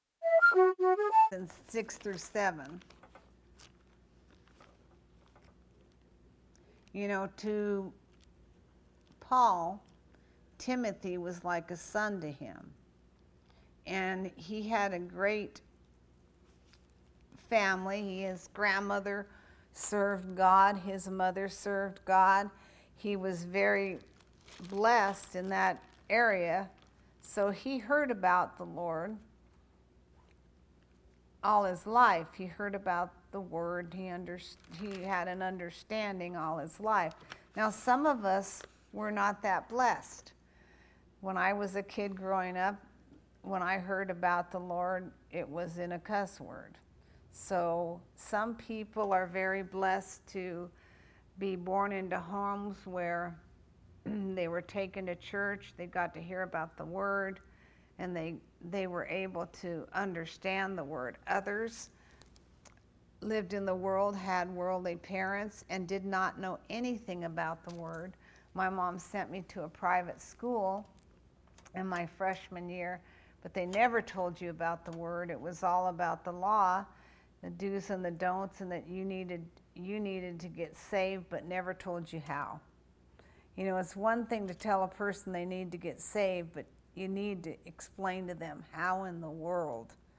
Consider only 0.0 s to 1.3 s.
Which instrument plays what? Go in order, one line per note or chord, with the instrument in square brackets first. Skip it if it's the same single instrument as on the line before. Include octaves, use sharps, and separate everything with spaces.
[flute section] E5
F6
F#4
F#4
G#4
A5